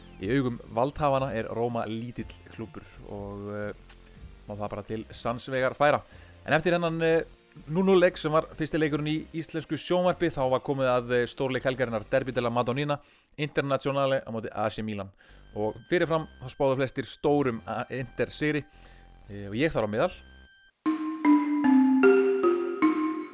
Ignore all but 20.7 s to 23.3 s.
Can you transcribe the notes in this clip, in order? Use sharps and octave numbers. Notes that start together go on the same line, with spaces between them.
D#4
D4
C4
G4
F4
D#4